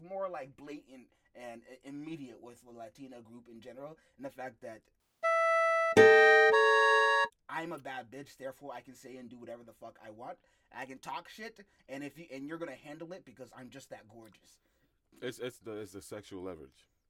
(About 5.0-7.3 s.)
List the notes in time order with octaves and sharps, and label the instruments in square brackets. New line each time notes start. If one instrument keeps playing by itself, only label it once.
[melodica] E5
[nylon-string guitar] A4 [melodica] D#5 G5
[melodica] C#5 A#5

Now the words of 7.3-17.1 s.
i'm a bad bitch therefore i can say and do whatever the fuck i want i can talk shit and if you and you're gonna handle it because i'm just that gorgeous It's it's the it's the sexual leverage.